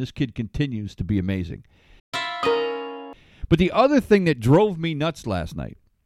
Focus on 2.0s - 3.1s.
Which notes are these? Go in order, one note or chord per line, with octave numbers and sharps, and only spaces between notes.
E4 F4 E5
C#4 A#4 A#5 D#6